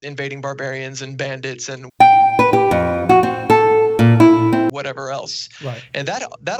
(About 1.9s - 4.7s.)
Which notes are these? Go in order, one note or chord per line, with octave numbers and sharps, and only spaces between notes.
G5
B4
G4
F2
F#4
C4
A4
A#2
E4
C4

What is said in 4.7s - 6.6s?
whatever else. Right. and that that